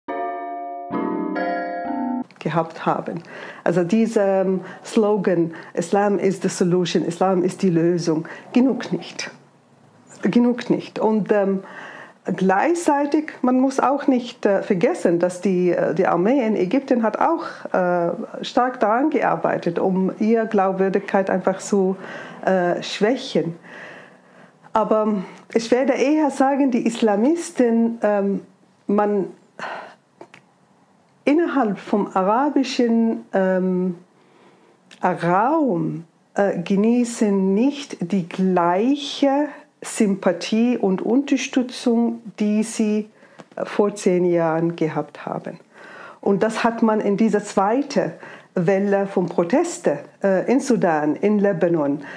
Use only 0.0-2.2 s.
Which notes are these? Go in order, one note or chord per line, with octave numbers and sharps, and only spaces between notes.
D4 F#4 C#5 F5
F#3 G3 C#4 D#4 F4 G4
C5 D5 D#5 F5 F6 G#6
B3 C#4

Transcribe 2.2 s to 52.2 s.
gehabt haben. Also dieser ähm, Slogan, Islam is the solution, Islam ist die Lösung, genug nicht. Genug nicht. Und ähm, gleichzeitig, man muss auch nicht äh, vergessen, dass die, äh, die Armee in Ägypten hat auch äh, stark daran gearbeitet, um ihre Glaubwürdigkeit einfach zu äh, schwächen. Aber ich werde eher sagen, die Islamisten, ähm, man innerhalb vom arabischen ähm, Raum äh, genießen nicht die gleiche Sympathie und Unterstützung, die sie äh, vor zehn Jahren gehabt haben. Und das hat man in dieser zweiten Welle von Protesten äh, in Sudan, in Lebanon,